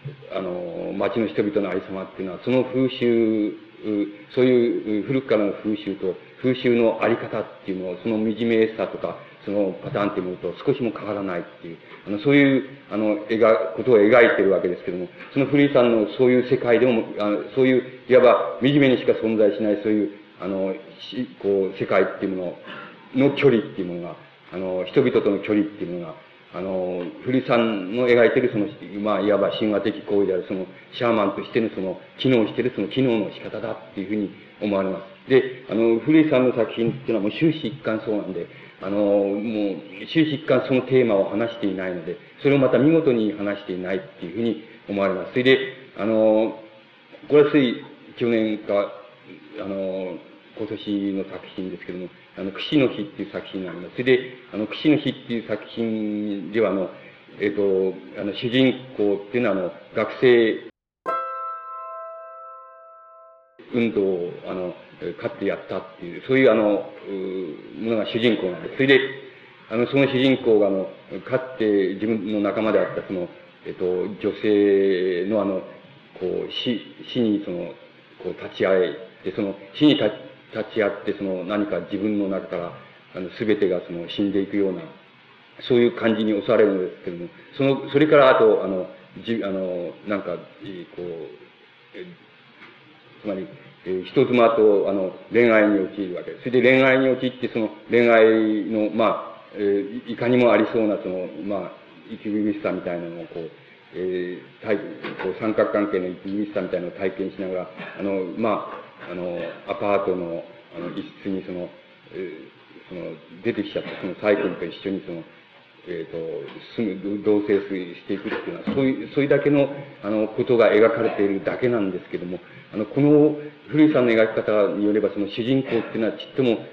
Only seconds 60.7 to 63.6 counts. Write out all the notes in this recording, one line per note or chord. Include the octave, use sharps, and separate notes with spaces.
C5 E5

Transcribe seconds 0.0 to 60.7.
あの、町の人々のありさまっていうのは、その風習、そういう古くからの風習と、風習のあり方っていうのを、その惨めさとか、そのパターンっていうものと少しも変わらないっていう、あの、そういう、あの、描、ことを描いてるわけですけども、その古井さんのそういう世界でも、あのそういう、いわば惨めにしか存在しない、そういう、あの、しこう、世界っていうものの距離っていうものが、あの、人々との距離っていうものが、あの、古井さんの描いてるその、まあ、いわば神話的行為である、その、シャーマンとしてのその、機能してるその機能の仕方だっていうふうに思われます。で、あの、古井さんの作品っていうのはもう終始一貫そうなんで、あの、もう、終始一貫そのテーマを話していないので、それをまた見事に話していないっていうふうに思われます。それで、あの、これはつい去年か、あの、今年の作品ですけども、あの、串の日っていう作品があります。それで、あの、串の日っていう作品では、あの、えっ、ー、と、あの、主人公っていうのは、あの、学生